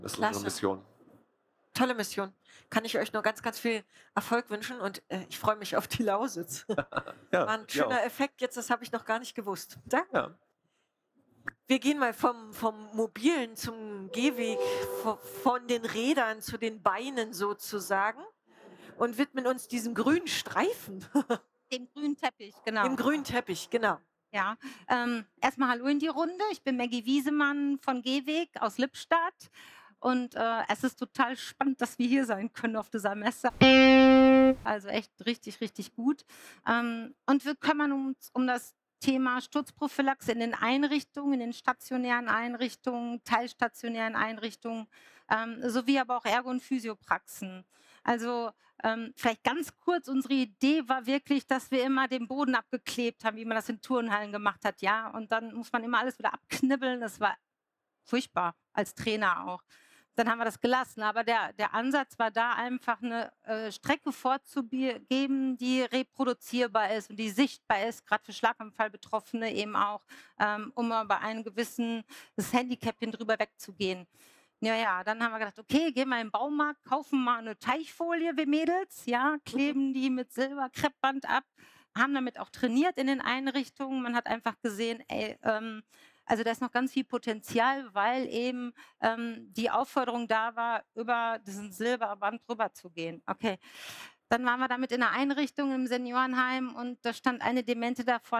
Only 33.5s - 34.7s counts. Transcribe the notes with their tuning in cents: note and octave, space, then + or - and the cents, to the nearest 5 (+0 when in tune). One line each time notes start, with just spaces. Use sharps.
C4 +10